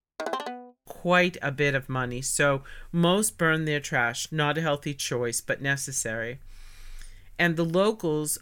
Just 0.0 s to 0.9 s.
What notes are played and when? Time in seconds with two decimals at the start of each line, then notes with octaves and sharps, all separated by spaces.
0.20 D#3
0.26 E3
0.33 C4
0.40 D4
0.46 B3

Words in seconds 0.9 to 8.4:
quite a bit of money, so most burned their trash. Not a healthy choice, but necessary. And the locals